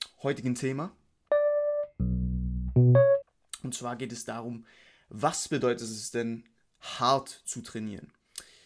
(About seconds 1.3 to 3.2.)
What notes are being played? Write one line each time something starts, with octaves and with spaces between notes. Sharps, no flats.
D5
B1
B2
C#5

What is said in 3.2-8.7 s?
Und zwar geht es darum, was bedeutet es denn, hart zu trainieren?